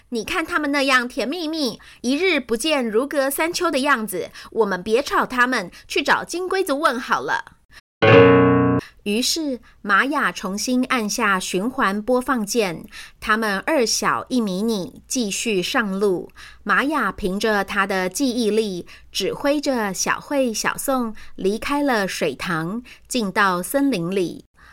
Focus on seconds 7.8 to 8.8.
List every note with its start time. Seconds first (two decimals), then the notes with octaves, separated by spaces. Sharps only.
8.02 A2
8.07 B2
8.12 F#2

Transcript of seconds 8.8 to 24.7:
于是玛雅重新按下循环播放键，他们二小一迷你继续上路。玛雅凭着她的记忆力，指挥着小慧、小宋离开了水塘，进到森林里。